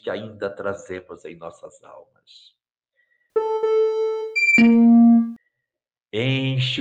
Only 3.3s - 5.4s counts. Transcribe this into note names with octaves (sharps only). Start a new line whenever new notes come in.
A4
A4
D7
A#3